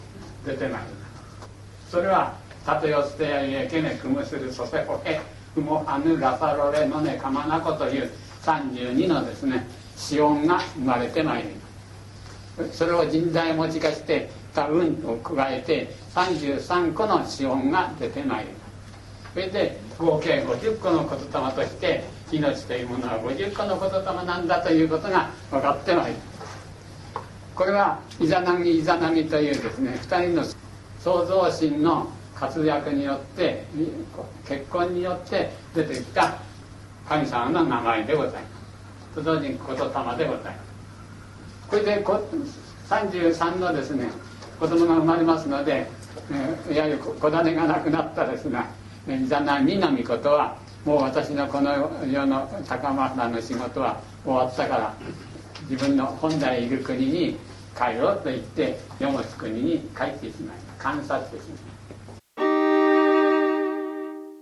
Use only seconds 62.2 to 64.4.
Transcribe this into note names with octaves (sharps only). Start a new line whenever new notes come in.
D#4 G4